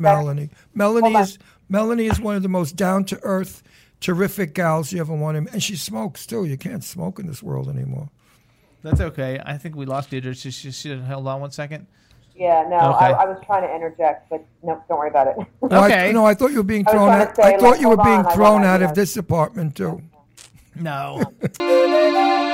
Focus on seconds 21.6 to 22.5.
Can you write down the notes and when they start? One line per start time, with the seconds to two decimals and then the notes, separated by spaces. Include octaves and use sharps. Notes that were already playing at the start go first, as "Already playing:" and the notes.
Already playing: D4 F4
21.69 C5
21.92 D#5
22.15 G5